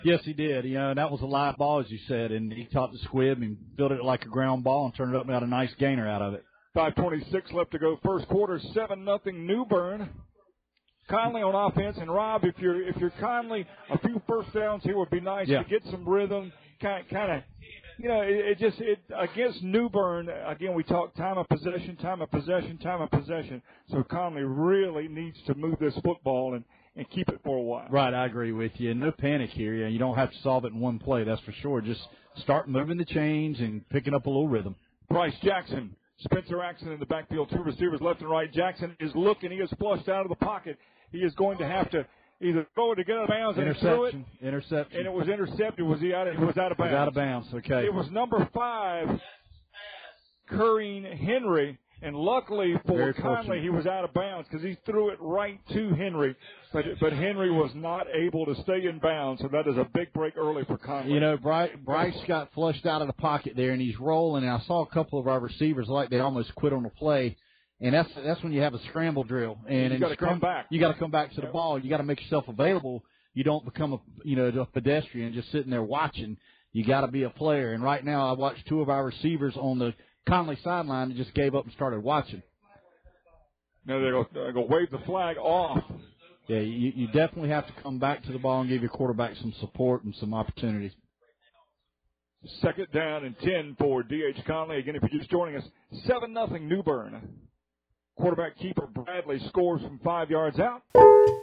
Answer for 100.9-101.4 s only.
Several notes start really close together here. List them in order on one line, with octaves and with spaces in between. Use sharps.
B4 A5 G#4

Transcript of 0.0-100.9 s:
Yes, he did. You know, that was a live ball, as you said, and he caught the squib and built it like a ground ball and turned it up and got a nice gainer out of it. 5:26 left to go, first quarter, seven nothing New Bern. Conley on offense, and Rob, if you're if you're Conley, a few first downs here would be nice Yeah. to get some rhythm, kind kind of, you know, it, it just it against New Bern. Again, we talk time of possession, time of possession, time of possession. So Conley really needs to move this football and and keep it for a while. Right, I agree with you. No panic here. You, you don't have to solve it in one play, that's for sure. Just start moving the chains and picking up a little rhythm. Bryce Jackson, Spencer Axon in the backfield, two receivers left and right. Jackson is looking. He is flushed out of the pocket. He is going to have to either throw it to get out of bounds and threw it, Interception. Interception. and it was intercepted. Was he out? Of, he was out of Was bounds. out of bounds. Okay. It was number five, Curreen Henry, and luckily for Very Conley, he was out of bounds because he threw it right to Henry, but but Henry was not able to stay in bounds, so that is a big break early for Conley. You know, Bryce, Bryce got flushed out of the pocket there, and he's rolling. And I saw a couple of our receivers like they almost quit on the play, and that's that's when you have a scramble drill. And You gotta scram- come back. You got to come back to the ball. You got to make yourself available. You don't become a you know a pedestrian just sitting there watching. You got to be a player. And right now, I watched two of our receivers on the Conley sideline that just gave up and started watching. now they're going to go wave the flag off. Yeah, you, you definitely have to come back to the ball and give your quarterback some support and some opportunities. Second down and 10 for D.H. Conley. Again, if you're just joining us, 7 nothing New Bern. Quarterback keeper Bradley scores from five yards out.